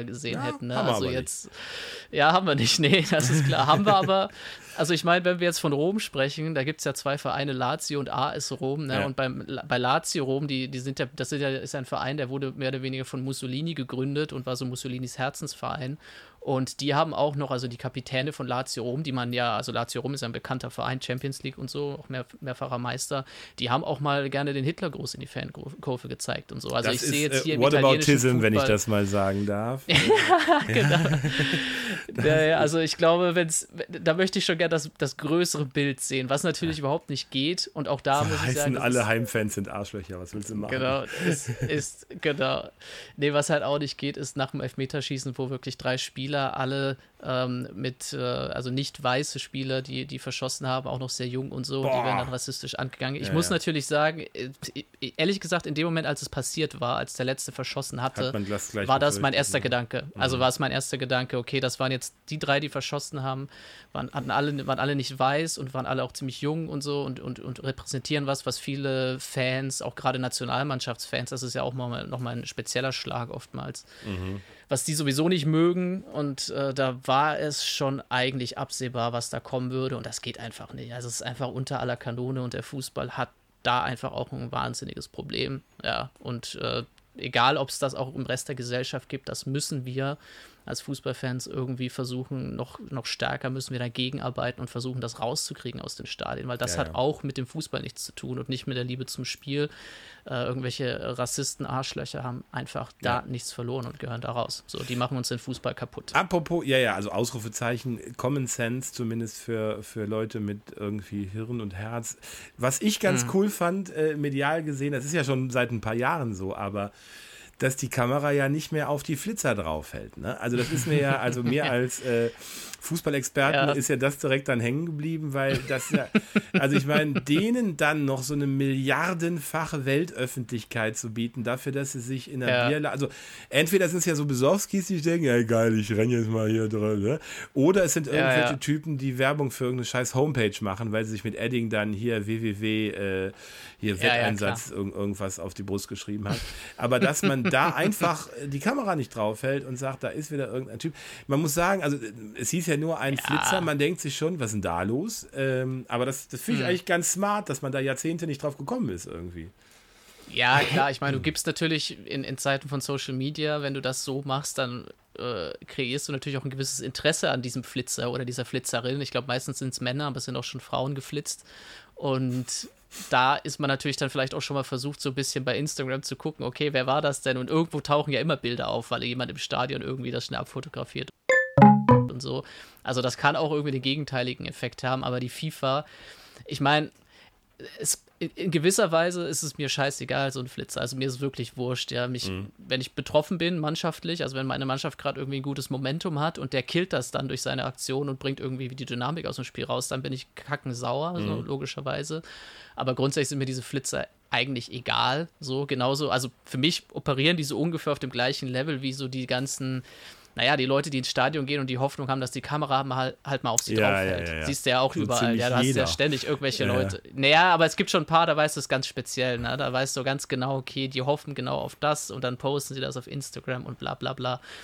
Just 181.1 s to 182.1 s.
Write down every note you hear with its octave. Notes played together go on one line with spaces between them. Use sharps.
C5 A6
C#3 G#3
B2 B3